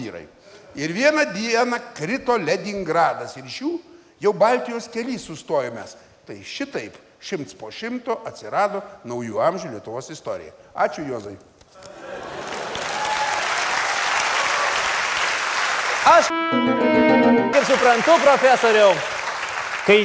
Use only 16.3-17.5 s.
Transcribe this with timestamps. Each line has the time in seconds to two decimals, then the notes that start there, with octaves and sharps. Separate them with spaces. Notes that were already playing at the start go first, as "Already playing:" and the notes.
Already playing: E4
16.52 B3 C#4
16.66 A#3 C4
16.80 A3 B3 D#4
16.94 A3 B3
17.09 A#3 C4
17.23 A#3 C4
17.38 G3